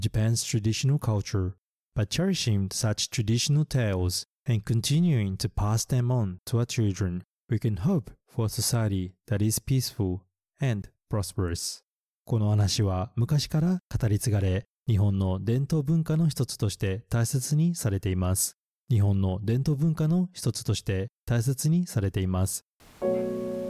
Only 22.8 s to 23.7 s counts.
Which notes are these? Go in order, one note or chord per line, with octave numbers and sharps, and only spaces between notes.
B2 F#3 A3 C#5